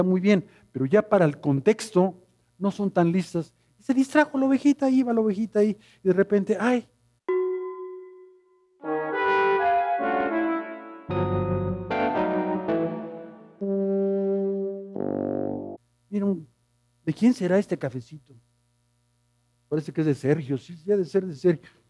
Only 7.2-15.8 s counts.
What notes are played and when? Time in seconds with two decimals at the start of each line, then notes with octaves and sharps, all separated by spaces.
7.29 F#4
8.83 D#3 C#4
9.13 G4 A4 B4
9.60 F5 G#5
9.99 G3 A3 C#4 D4 F4 F#4
10.30 E4
11.09 G1 F3 F#3 D#6
11.90 A3 B3 D4 F5 G5
12.14 F#3 G3 D#4 G4
12.68 E3 A3
13.62 G3
14.95 G1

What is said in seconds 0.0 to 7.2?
muy bien, pero ya para el contexto no son tan listas. se distrajo la ovejita, iba la ovejita ahí, y de repente, ay,